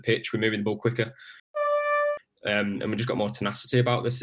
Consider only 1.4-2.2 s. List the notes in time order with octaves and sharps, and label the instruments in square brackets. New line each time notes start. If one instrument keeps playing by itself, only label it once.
[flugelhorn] D5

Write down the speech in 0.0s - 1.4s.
the pitch, we're moving the ball quicker,